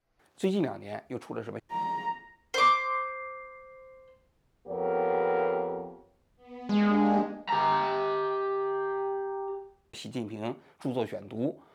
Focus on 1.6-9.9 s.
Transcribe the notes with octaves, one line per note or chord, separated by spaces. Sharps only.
A#5
C5 D6
F2 B3 G4 A#4 C#5
B3
G#3 A#3 D4 G4
G4 A#5